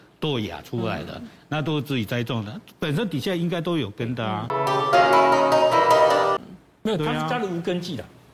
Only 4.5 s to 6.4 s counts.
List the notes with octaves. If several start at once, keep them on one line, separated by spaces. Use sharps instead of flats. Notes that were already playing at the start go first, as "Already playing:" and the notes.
Already playing: C#3 E3 A3
G4
D#3 F#3 A#3 C#4 F4
E4
D#4
D#4
E3 G3 A#3 E4
D#4
D4